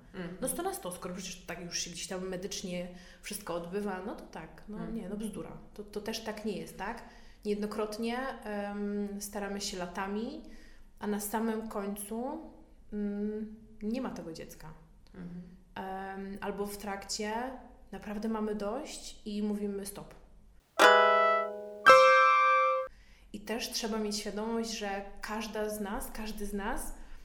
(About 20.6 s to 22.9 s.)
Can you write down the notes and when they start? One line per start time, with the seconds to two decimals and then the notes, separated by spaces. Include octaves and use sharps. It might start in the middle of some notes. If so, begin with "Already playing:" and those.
20.79 G3 G#3 B4 E5
21.86 C5 D6 E6 G6